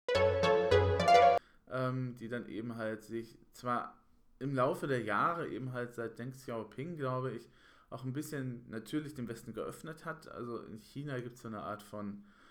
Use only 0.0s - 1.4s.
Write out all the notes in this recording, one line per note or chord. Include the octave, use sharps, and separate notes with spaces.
B4
F#2 A4 C#5
F3 A4 C#5
F#2 G#4 B4
F3 D5
F5
B4 D5
C#5